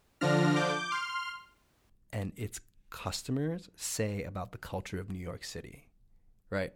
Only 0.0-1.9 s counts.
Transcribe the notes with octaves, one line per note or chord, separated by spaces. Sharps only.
D3 F3 D4 F6 A#6
D6 G6
C6 F6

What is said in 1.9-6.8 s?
and its customers say about the culture of New York City, right,